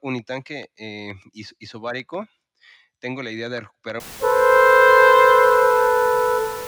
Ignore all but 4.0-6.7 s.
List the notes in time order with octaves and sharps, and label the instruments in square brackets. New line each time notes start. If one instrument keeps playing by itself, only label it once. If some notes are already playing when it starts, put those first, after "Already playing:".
[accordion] A4 B4 [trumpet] C5